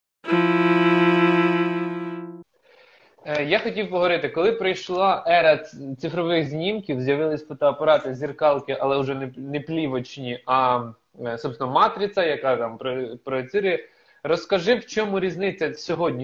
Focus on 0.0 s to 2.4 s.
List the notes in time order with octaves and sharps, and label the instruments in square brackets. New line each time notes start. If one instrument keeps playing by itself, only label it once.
[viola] F3 E4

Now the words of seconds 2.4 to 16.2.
Е, Я хотів поговорити, коли прийшла ера цифрових знімків, з'явились фотоапарати, зеркалки, але вже не, не плівочні, а е, собственно матриця, яка там про- проєцирує. Розкажи, в чому різниця сьогодні?